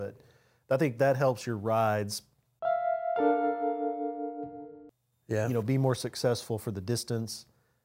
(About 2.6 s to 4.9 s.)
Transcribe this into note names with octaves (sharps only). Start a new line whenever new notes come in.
E5 F5
D4 A4 A#4 F5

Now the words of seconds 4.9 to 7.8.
yeah. you know, be more successful for the distance